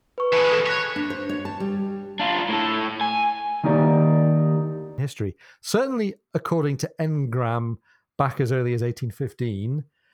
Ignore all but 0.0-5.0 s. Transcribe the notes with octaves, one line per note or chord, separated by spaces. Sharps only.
B4 C#6
E3 G#3 A5 C#7
A4 B5 E7
C#5 F#6 A#6 B6
D4
C5
C#5
A5
G3
D4 F4
A2 A4
G#5
D#3 A#3 D#4 G4 D5